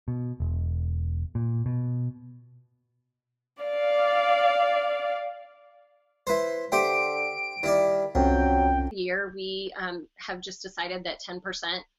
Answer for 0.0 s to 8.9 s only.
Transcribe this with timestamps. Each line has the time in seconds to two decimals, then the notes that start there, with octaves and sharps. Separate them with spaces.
0.08 B2
0.40 E1
1.35 A#2
1.66 B2
3.62 D5 F5
6.27 E4 B4 C5
6.72 D3 G4 C5 E5 G5 D7
7.63 D#3 G3 E4 D5
8.15 C2 F2 F#3 C#4 G5